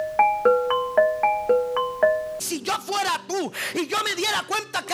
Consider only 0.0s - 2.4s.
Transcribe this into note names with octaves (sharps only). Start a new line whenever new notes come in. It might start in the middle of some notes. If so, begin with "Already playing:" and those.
Already playing: D#5
G#5
B4
C6
D#5
G#5
B4
C6
D#5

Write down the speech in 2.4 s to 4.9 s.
si yo fuera tú y yo me diera cuenta que